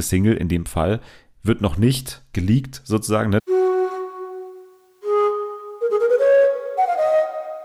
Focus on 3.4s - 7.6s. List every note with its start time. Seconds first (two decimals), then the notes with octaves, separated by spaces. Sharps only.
3.48 F#4
5.03 G#4
5.81 A#4
5.90 G#4
6.00 A#4
6.09 B4
6.19 C#5
6.77 F#5
6.87 F5
6.97 D#5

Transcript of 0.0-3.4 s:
Single in dem Fall wird noch nicht geleakt sozusagen, ne?